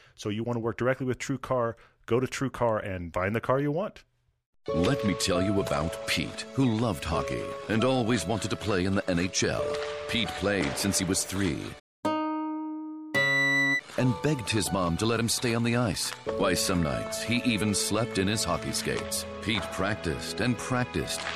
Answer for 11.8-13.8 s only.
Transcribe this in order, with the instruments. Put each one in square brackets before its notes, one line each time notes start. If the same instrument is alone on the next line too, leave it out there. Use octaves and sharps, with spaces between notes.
[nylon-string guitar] D#4
[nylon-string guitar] C#3 [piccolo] B6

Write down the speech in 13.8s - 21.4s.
and begged his mom to let him stay on the ice. Why, some nights he even slept in his hockey skates. Pete practiced and practiced